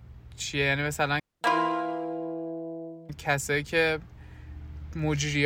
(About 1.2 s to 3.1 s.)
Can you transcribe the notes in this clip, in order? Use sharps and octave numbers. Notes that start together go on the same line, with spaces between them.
E3 A#3 E4 F4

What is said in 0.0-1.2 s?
چیه؟ یعنی مثلا